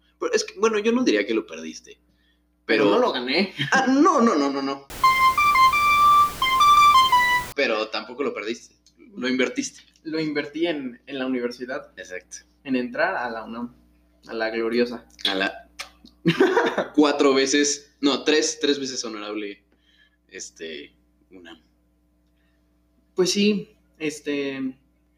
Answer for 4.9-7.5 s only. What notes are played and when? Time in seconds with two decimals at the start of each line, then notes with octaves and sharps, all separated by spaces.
5.04 C6
5.38 D6
5.55 C6
5.73 D6
6.42 C6
6.60 D6
6.77 D6
6.94 C6
7.12 B5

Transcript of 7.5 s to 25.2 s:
Pero tampoco lo perdiste. Lo invertiste. Lo invertí en, en la universidad, Exacto. en entrar a la UNAM, a la gloriosa. A la cuatro veces, no, tres, tres veces honorable, este, una. Pues sí, este.